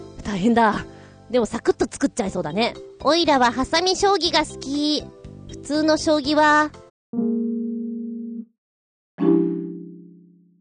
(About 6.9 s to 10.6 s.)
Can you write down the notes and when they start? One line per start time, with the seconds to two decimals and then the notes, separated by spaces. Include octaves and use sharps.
7.13 G#3 A#3
9.18 F3 G#3 C#4 D4 E4 G4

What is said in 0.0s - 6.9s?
大変だ。でもサクッと作っちゃいそうだね。おいらはハサミ将棋が好き。普通の将棋は